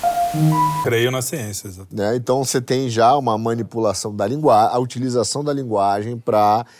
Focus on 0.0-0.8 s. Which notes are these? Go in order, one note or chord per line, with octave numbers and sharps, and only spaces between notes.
F5
D#3
B5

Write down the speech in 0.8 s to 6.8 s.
creio na ciência, exatamente. Né? Então você tem já uma manipulação da linguagem, a utilização da linguagem para